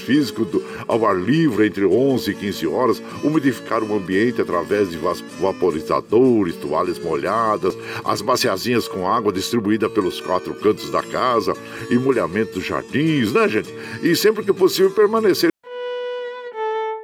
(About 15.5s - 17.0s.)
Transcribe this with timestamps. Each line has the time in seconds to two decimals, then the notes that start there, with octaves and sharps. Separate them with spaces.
15.69 B4
16.55 A4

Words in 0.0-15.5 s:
físicos do, ao ar livre entre 11 e 15 horas, umidificar o ambiente através de vaporizadores, toalhas molhadas, as baciazinhas com água distribuída pelos quatro cantos da casa, emolhamento dos jardins, né, gente? E sempre que possível permanecer